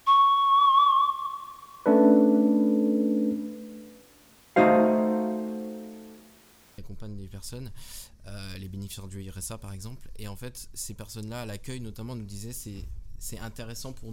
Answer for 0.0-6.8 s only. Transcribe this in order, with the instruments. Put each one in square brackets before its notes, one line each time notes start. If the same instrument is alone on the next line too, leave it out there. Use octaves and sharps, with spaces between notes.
[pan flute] C#6
[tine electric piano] A3 C#4 D4 A4 B4
[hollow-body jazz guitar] A3 D#4 F#4 C5 F5